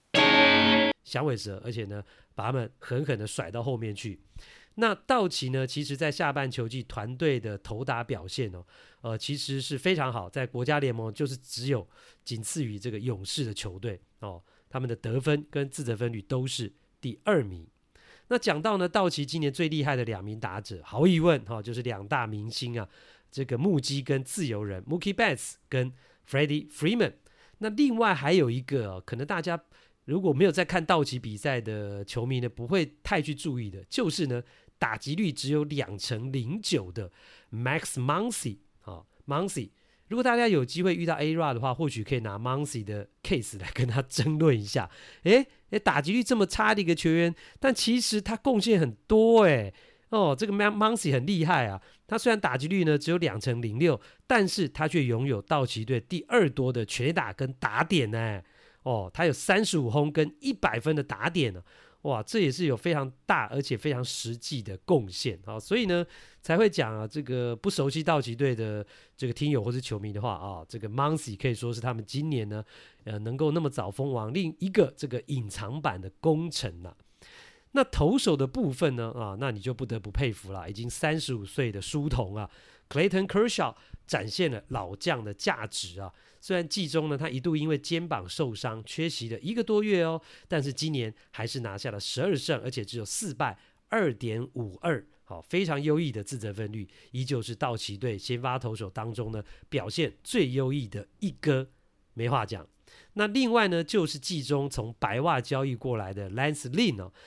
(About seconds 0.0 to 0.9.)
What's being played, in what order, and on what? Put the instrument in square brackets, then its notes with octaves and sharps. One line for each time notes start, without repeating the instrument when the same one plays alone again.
[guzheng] C#4 D#4 G#4 [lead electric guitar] C#5 A5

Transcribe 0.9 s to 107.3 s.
响尾蛇，而且呢，把他们狠狠的甩到后面去。那道奇呢，其实在下半球季团队的投打表现哦，呃，其实是非常好，在国家联盟就是只有仅次于这个勇士的球队哦，他们的得分跟自责分率都是第二名。那讲到呢，道奇今年最厉害的两名打者，毫无疑问哈、哦，就是两大明星啊，这个木基跟自由人 Mookie Betts 跟 Freddie Freeman。那另外还有一个、可能大家。如果没有在看道奇比赛的球迷呢，不会太去注意的，就是呢，打击率只有两成零九的 Max Muncy 啊，Muncy。如果大家有机会遇到 Ara 的话，或许可以拿 Muncy 的 case 来跟他争论一下。诶诶，打击率这么差的一个球员，但其实他贡献很多诶。哦，这个 Max Muncy 很厉害啊。他虽然打击率呢只有两成零六，但是他却拥有道奇队第二多的全打跟打点呢。哦，他有三十五轰跟一百分的打点呢，哇，这也是有非常大而且非常实际的贡献啊，所以呢 才会讲啊，这个不熟悉道奇队的这个听友或是球迷的话啊，这个 Muncy 可以说是他们今年呢，呃，能够那么早封王另一个这个隐藏版的功臣呐。那投手的部分呢？啊，那你就不得不佩服了，已经三十五岁的书童啊，Clayton Kershaw 展现了老将的价值啊。虽然季中呢，他一度因为肩膀受伤缺席了一个多月哦，但是今年还是拿下了十二胜，而且只有四败，二点五二，好，非常优异的自责分率，依旧是道奇队先发投手当中呢表现最优异的一哥，没话讲。那另外呢，就是季中从白袜交易过来的 Lance Lynn 哦，